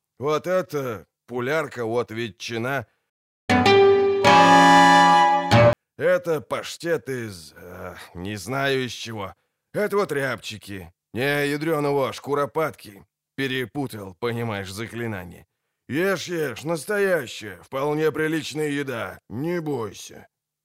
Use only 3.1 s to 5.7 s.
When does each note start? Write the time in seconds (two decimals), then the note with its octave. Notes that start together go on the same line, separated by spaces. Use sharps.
3.50 F#2 B3
3.66 G4
4.25 F3 C#4 D5 G#5 B5
5.51 E2 A#2